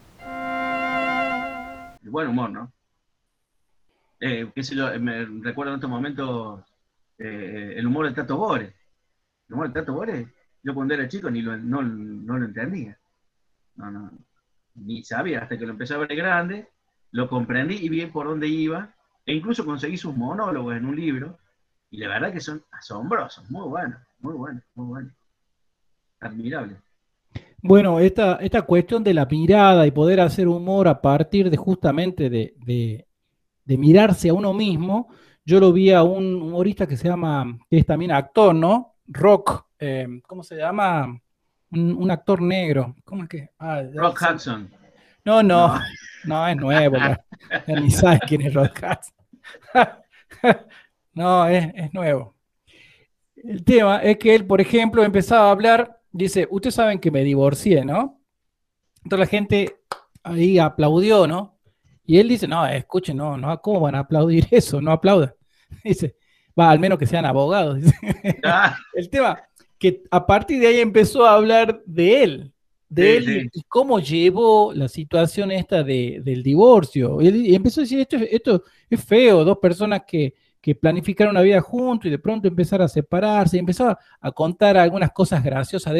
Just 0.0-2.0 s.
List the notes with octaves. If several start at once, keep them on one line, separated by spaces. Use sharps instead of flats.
C4 F5